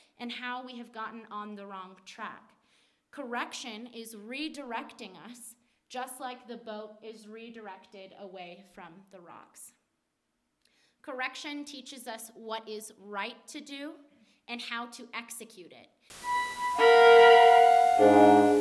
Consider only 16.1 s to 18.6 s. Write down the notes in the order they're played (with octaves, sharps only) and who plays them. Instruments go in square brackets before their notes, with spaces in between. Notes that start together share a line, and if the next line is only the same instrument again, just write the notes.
[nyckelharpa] B5
[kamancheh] A#4 B5 [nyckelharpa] F5 F#5
[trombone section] G#2 [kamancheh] D4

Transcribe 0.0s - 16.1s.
and how we have gotten on the wrong track. Correction is redirecting us, just like the boat is redirected away from the rocks. Correction teaches us what is right to do and how to execute it.